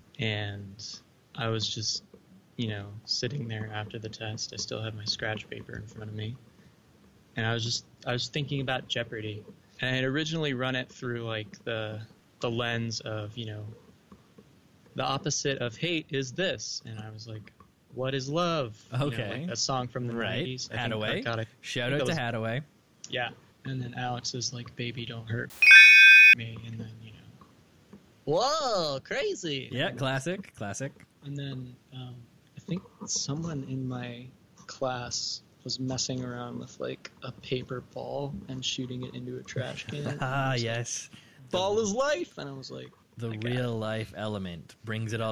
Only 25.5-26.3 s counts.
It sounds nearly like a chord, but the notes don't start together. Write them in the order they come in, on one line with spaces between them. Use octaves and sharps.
D#7 C#7 G6 A6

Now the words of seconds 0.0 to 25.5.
and I was just, you know, sitting there after the test. I still had my scratch paper in front of me, and I was just, I was thinking about Jeopardy, and I had originally run it through like the the lens of, you know, the opposite of hate is this, and I was like, what is love? You know, Okay. like that song from the right, 90s. I think- Haddaway. God, I Shout think out that to was- Haddaway. yeah. and then Alex is like, "Baby, don't hurt